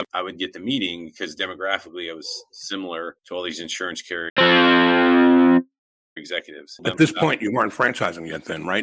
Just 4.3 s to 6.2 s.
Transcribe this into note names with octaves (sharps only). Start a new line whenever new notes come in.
F3 C4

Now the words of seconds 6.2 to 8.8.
executives. At this uh, point, you weren't franchising yet, then, right?